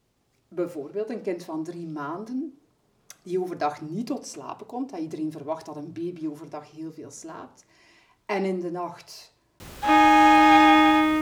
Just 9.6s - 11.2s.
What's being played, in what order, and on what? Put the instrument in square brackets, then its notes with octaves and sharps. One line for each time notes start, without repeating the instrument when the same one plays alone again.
[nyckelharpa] D#4 [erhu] G#5